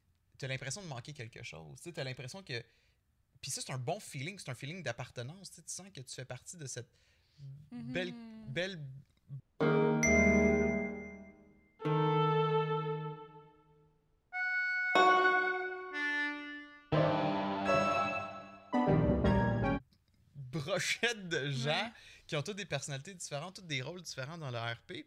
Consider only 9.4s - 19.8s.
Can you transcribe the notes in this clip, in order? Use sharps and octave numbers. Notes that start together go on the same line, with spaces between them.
D#3 A#3 G#4
D#2 G3 G#3 E5 C7
D#3 A4
F#5
F#4
D4
G2 D#3 C5 D5 E5
C#5 E5 E6 G#6
B3 D4 B5
A#1 G2 D#3 G3
C#2 B2
A#1 D#2 D#3 G3 A#5 G#6
A#2
G#1 C#4 G5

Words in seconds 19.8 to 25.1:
brochette de gens Ouais. qui ont toutes des personnalités différentes, tous des rôles différents dans le RP.